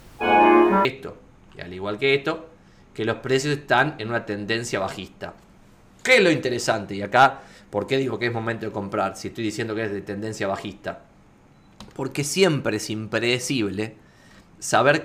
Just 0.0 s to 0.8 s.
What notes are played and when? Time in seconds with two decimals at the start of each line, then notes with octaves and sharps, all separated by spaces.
0.21 F2 G#2 G#3 A#3 F#5 G#5
0.38 F#2 G#3 A#3 D#4 F4
0.70 G3